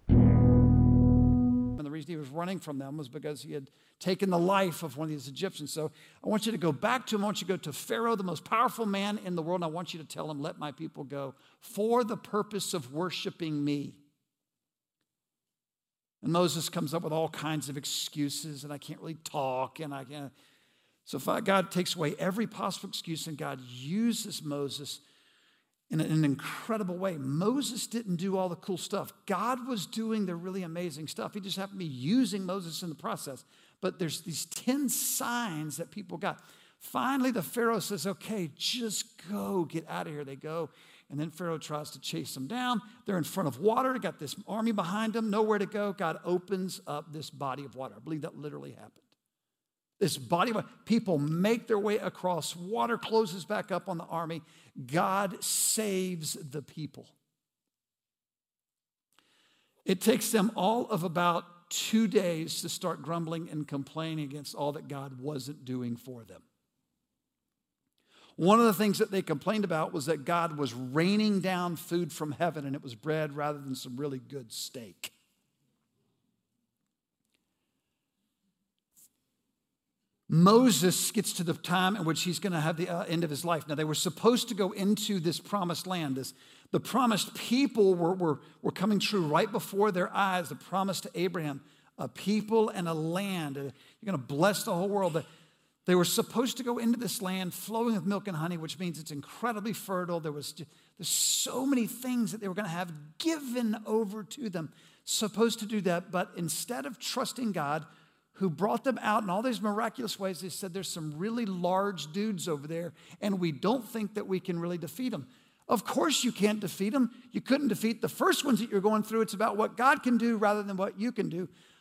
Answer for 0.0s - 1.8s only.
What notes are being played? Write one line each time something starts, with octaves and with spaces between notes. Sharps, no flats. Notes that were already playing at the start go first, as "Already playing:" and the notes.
D#1 G2 A#2 B3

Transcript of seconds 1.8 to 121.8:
And the reason he was running from them was because he had taken the life of one of these Egyptians. So I want you to go back to him. I want you to go to Pharaoh, the most powerful man in the world. And I want you to tell him, Let my people go for the purpose of worshiping me. And Moses comes up with all kinds of excuses, and I can't really talk, and I can't. So God takes away every possible excuse, and God uses Moses in an incredible way. Moses didn't do all the cool stuff. God was doing the really amazing stuff. He just happened to be using Moses in the process. But there's these 10 signs that people got. Finally, the Pharaoh says, okay, just go, get out of here. They go. And then Pharaoh tries to chase them down. They're in front of water. Got this army behind them, nowhere to go. God opens up this body of water. I believe that literally happened. This body of people make their way across. Water closes back up on the army. God saves the people. It takes them all of about two days to start grumbling and complaining against all that God wasn't doing for them. One of the things that they complained about was that God was raining down food from heaven and it was bread rather than some really good steak. Moses gets to the time in which he's going to have the uh, end of his life. Now, they were supposed to go into this promised land. This, the promised people were, were, were coming true right before their eyes. The promise to Abraham a people and a land. You're going to bless the whole world. They were supposed to go into this land flowing with milk and honey, which means it's incredibly fertile. There was there's so many things that they were going to have given over to them. Supposed to do that, but instead of trusting God, who brought them out in all these miraculous ways. They said, There's some really large dudes over there, and we don't think that we can really defeat them. Of course, you can't defeat them. You couldn't defeat the first ones that you're going through. It's about what God can do rather than what you can do.